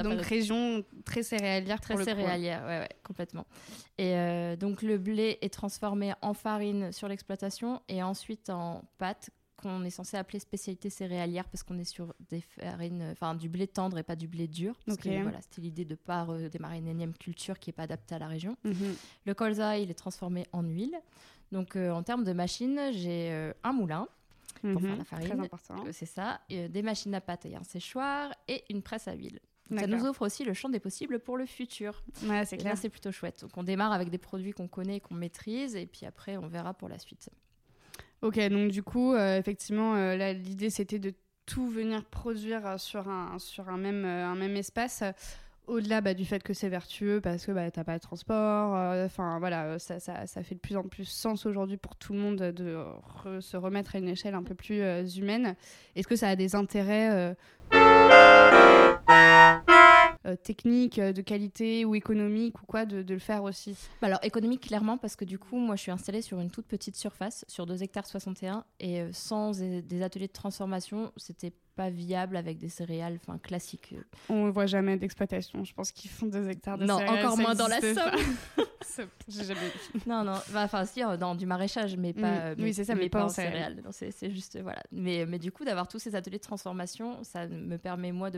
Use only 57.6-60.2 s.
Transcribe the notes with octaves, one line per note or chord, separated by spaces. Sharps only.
F#2 A4
G#2 C#4 D4 C5 F5
F3 G3 A#3 C4 C#4 E4
E3 A#5
E4 F4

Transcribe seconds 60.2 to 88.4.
techniques, de qualité ou économiques ou quoi de, de le faire aussi? Bah, Alors économique clairement parce que du coup moi je suis installée sur une toute petite surface, sur 2 hectares 61 et sans des ateliers de transformation c'était pas viable avec des céréales enfin classiques. On ne voit jamais d'exploitation. Je pense qu'ils font des hectares de non, céréales. Non, encore moins dans la Somme. J'ai jamais Non, non. Bah, enfin, si, euh, dans du maraîchage, mais pas. Mm. oui, c'est ça, mais, pas en céréales. C'est juste, voilà. Mais, mais du coup, d'avoir tous ces ateliers de transformation, ça me permet, moi, de